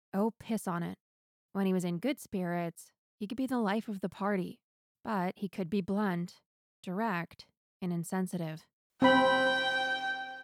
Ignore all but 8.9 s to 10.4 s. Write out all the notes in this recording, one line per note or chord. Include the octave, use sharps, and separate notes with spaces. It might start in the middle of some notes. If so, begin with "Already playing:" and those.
C4 G5 B5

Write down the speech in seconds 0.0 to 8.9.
Oh, piss on it. When he was in good spirits, he could be the life of the party, but he could be blunt, direct, and insensitive.